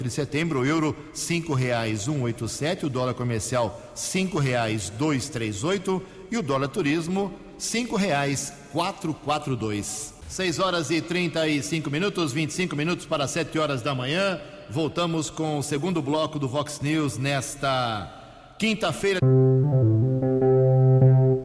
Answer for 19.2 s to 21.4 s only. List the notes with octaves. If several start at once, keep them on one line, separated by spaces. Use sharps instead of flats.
C3
D3
C3
A2
C3
C3
C3
C3